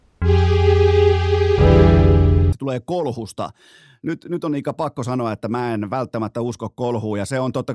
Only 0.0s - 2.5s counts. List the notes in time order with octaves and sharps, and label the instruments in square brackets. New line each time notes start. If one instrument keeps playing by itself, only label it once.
[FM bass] F2 [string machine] G4 G#4
[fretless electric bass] F1 D3 [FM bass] B1 [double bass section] E3 G3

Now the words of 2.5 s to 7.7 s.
se tulee kolhusta. Nyt, nyt on ikä pakko sanoa, että mä en välttämättä usko kolhuun, ja se on totta